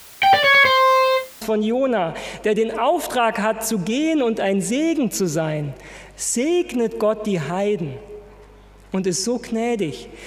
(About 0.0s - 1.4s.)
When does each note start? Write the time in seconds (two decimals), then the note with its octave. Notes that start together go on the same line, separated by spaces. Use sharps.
0.23 G5
0.34 D5
0.44 C#5
0.55 C#5
0.65 C5